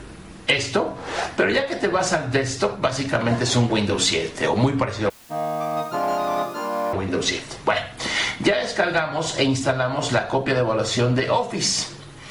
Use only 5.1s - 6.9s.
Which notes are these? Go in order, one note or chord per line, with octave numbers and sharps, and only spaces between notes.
D#3 A#3 D#4
D6
D#6
C3 F3 G#3 D4 F4 F6
F6
D#6
D6
D#6
G3 A#3 D4 F4 F6